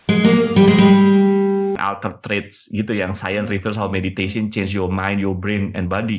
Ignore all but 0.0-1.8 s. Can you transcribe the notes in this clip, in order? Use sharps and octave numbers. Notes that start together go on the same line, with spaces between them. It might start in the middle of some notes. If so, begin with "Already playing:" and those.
G#3
A#3
G3
G#3
G3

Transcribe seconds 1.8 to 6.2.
alter traits gitu yang science reveals how meditation change your mind your brain and body